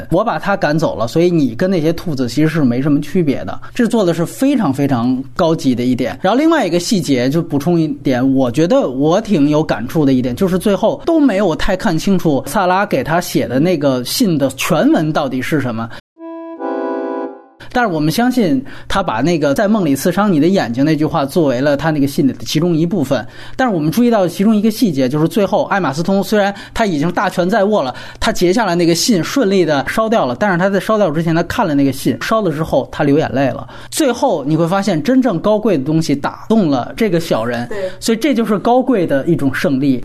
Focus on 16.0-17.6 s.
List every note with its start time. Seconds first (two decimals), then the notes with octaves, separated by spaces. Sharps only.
16.19 E4
16.59 C4 C#4 E4 G4 B4